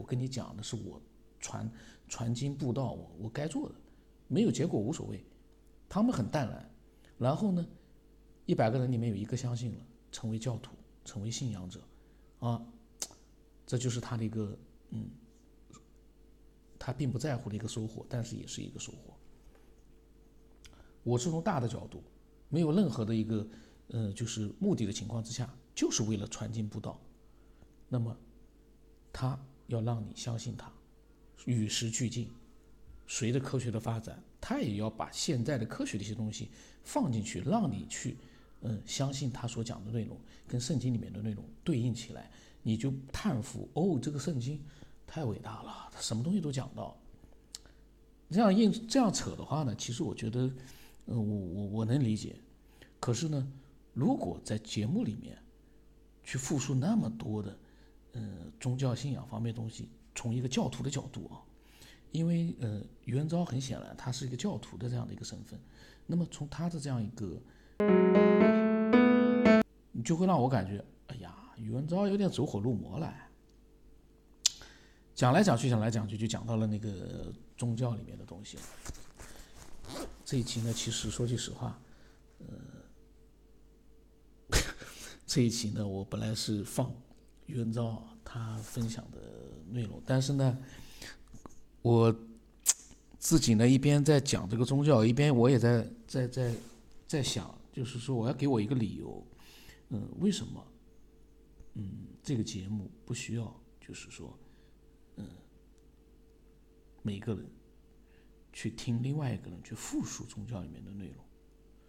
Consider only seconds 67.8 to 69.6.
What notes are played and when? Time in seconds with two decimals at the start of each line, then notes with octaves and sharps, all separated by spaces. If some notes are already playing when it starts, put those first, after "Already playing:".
Already playing: G#3
67.88 F#3
68.15 G#3
68.40 A3
68.93 B3
69.45 A3